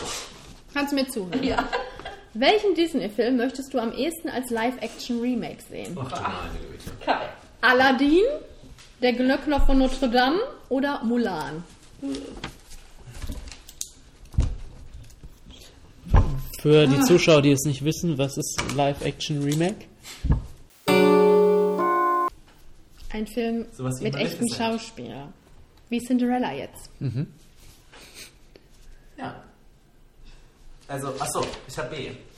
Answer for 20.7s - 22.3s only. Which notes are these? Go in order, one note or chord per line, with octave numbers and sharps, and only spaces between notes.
F#3 D4 G#4 D6
F4 F#5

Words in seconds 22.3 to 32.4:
Ein Film wie mit echten. Schauspielern. Wie Cinderella jetzt. Ja. Also, achso, ich habe B.